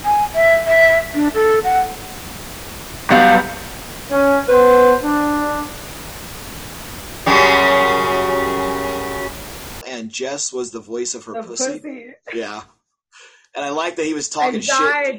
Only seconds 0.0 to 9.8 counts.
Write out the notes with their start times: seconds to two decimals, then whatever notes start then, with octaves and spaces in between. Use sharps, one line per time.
0.05 G#5
0.35 E5
0.67 E5
1.15 D4
1.34 A4
1.64 F#5
3.10 G2 F#3 G3 B3 F5
4.10 C#4
4.49 B3 B4 C5
5.03 D4
7.26 F#2 C#3 G3